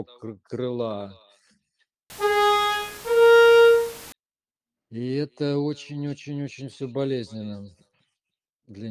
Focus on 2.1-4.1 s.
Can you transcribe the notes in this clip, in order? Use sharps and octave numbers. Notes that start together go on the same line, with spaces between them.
G#4
A#4